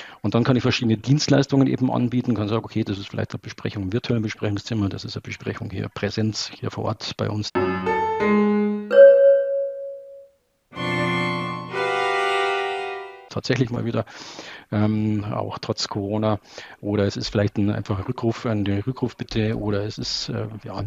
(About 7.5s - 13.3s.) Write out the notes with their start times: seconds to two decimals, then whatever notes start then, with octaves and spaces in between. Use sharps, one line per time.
7.55 F#2
7.86 A4
8.20 G#3
8.91 B4 C#5
10.72 F2 B2 F3 D4 C6 C#6
11.70 F#4 G4 A#4 B4 D#5 F5